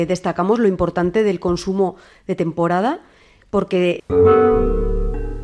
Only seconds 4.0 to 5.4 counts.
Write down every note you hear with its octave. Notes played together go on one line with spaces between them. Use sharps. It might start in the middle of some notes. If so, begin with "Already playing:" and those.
F#2 G#4 A4
B3 G4 A#4 D5
D1
D4